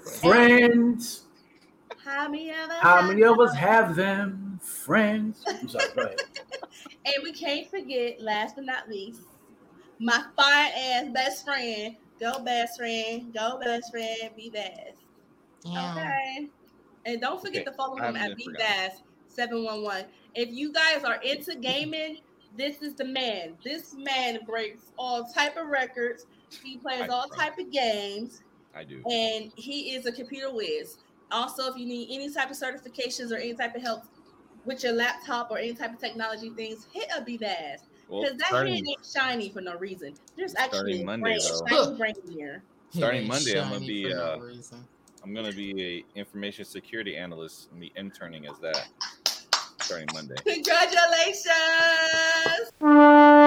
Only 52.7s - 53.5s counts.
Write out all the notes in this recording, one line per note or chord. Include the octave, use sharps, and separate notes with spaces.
D4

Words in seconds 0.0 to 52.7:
Friends. How many of us? How have many of us them? have them? Friends. I'm sorry. And we can't forget, last but not least, my fine ass best friend. Go best friend. Go best friend. Be best. Yeah. Okay. And don't forget Okay, to follow I him at haven't been forgotten. BBass 711. If you guys are into gaming, this is the man. This man breaks all type of records. He plays I- all type of games, I do. and he is a computer whiz. Also, if you need any type of certifications or any type of help with your laptop or any type of technology things, hit a BBass. Well, Because that starting, hand ain't shiny for no reason. There's actually a Monday, brain, shiny brain here. Starting He Monday, I'm gonna be, for no uh, reason. I'm gonna be a information security analyst and be interning as that. Starting Monday. Congratulations!